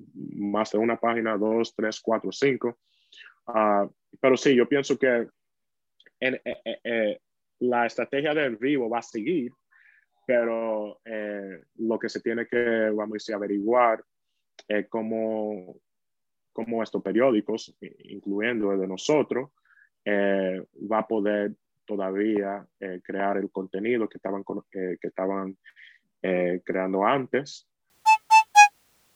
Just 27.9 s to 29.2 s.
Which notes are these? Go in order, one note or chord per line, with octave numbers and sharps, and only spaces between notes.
A5
A5
G#5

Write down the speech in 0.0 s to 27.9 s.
más de una página, dos, tres, cuatro, cinco. pero sí, yo pienso que en, la estrategia del vivo va a seguir, pero eh, lo que se tiene que, vamos a averiguar es cómo, cómo estos periódicos, incluyendo el de nosotros, eh, va a poder todavía eh, crear el contenido que estaban, que estaban creando antes,